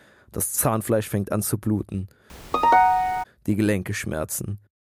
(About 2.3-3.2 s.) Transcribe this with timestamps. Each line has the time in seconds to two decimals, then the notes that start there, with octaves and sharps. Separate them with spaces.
2.54 D#6
2.63 A#5
2.72 F#5